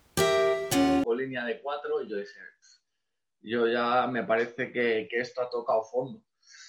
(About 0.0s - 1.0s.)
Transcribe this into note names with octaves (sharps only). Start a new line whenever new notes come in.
G4 A#4 E5
D#2 C#4 F4 F#5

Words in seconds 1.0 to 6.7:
con línea de 4 y yo dije, yo ya me parece que esto ha tocado fondo.